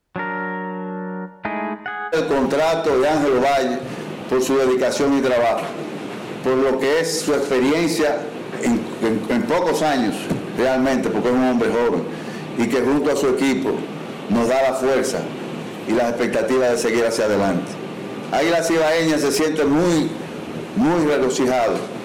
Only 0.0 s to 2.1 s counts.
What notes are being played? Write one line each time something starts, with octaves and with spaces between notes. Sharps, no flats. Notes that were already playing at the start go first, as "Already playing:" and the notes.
F#3 D4 A#4
G#3 A3 D#4 E4 G#4
G#4 F#5